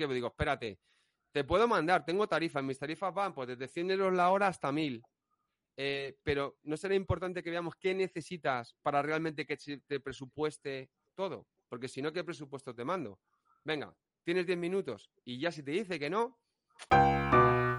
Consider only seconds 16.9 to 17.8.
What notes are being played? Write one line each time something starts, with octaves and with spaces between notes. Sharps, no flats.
C#2 G5
B2 D6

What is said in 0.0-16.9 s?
Porque digo, espérate, te puedo mandar, tengo tarifas, mis tarifas van pues desde 100 euros la hora hasta 1000. Eh, pero no será importante que veamos qué necesitas para realmente que te presupueste todo. Porque si no, ¿qué presupuesto te mando? Venga, tienes 10 minutos y ya si te dice que no,